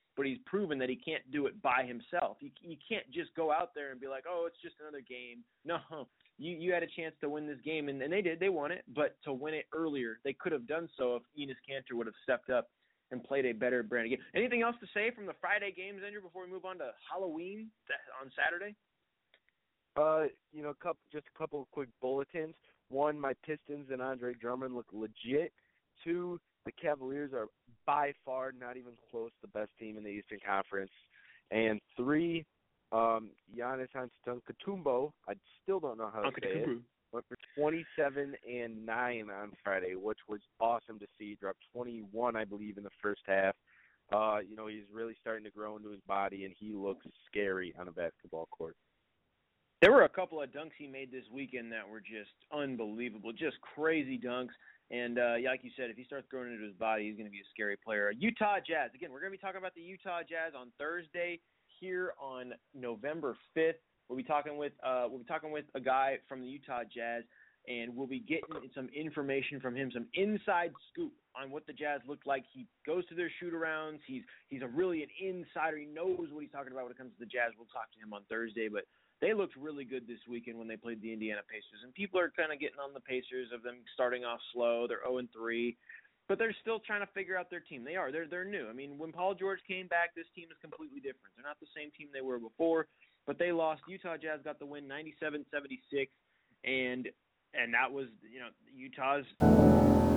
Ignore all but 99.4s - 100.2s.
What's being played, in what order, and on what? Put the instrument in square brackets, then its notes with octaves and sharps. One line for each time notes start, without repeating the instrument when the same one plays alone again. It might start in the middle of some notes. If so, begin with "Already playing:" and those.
Already playing: [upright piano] E1 E2 D3 A3 F#5
E1